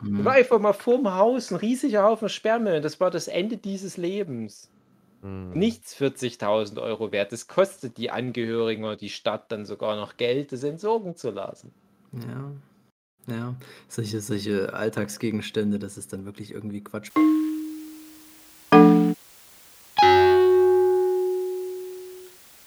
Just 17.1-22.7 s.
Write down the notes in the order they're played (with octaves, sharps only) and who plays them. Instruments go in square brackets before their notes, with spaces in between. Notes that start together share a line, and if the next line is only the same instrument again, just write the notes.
[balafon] D#4
F3 A3 D4 A4 F#5
[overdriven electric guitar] F#4 G#5